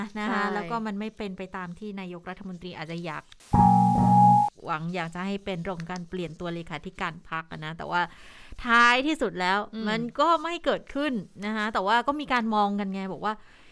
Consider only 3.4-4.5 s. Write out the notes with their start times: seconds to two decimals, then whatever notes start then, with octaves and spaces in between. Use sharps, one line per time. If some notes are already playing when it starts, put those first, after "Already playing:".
3.53 B2 F#3 A#3 G#5
3.61 G5
3.68 G#5
3.95 B2 F#3 A#3
4.06 G#5
4.17 G#5
4.28 A5